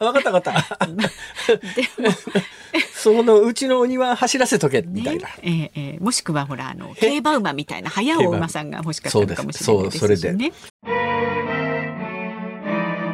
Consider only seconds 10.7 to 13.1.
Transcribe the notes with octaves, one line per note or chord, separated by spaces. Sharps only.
D2 G2 A#3 A#4 B4
D#2 C4 A#4 E5
F#3 A3
E3 F3 G#3 D#4 D5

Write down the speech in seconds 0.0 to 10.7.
わかったわかった。そのうちのお庭走らせとけ、みたいねな。ええええもしくはほらあの競馬馬みたいな早尾馬さんが欲しかったのかもしれそないですうそれでしね。